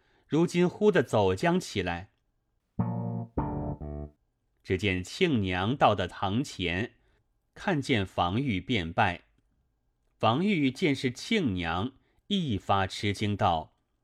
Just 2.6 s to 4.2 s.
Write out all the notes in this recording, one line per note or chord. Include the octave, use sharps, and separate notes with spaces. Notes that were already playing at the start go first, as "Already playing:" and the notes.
A#2 F3 F#3
F#1 D2 A#2 D4
D2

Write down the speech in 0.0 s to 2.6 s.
如今忽的走将起来。”